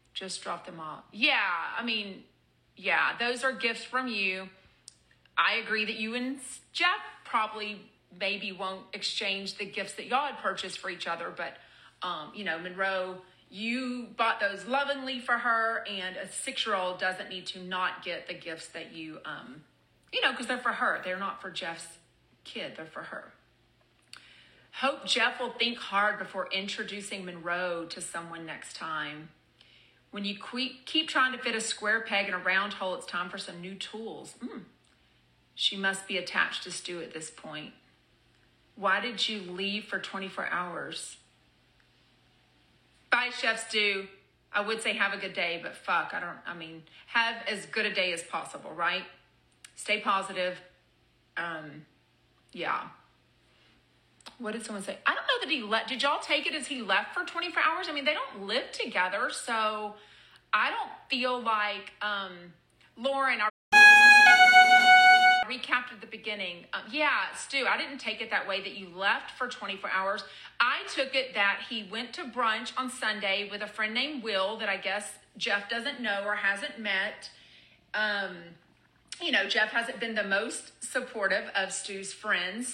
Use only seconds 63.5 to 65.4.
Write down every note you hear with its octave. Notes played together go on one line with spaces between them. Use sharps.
G#5
F#5
F#5